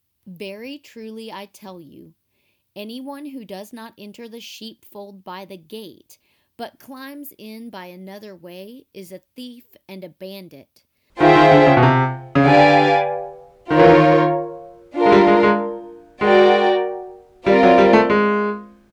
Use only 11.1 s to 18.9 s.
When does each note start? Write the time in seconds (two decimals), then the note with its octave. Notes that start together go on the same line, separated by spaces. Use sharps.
11.20 D#3 F4 G#4 C5 E5 G5
11.36 D#3
11.51 D3
11.66 C#3
11.77 B2
11.83 C3
12.35 C#3
12.45 D3 G4 B4 D5 F5 G#5
13.70 D#3 F4 A#4 C#5
13.79 E3
13.89 D#3
14.96 D4 F4 A#4
15.06 G#3
15.12 G3
15.27 G#3
15.43 G#3
16.21 G#3 F#4 A#4 D5 G5
17.46 G3 C4 F4 A#4 D5
17.63 F#3
17.78 G3
17.93 A3
18.10 G#3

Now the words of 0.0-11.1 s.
Very truly I tell you, anyone who does not enter the sheepfold by the gate, but climbs in by another way, is a thief and a bandit.